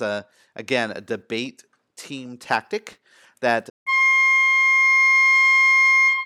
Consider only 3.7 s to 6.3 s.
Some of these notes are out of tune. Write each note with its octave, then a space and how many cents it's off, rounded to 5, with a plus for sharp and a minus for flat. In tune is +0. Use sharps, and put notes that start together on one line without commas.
C6 +30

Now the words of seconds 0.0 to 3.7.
a again a debate team tactic that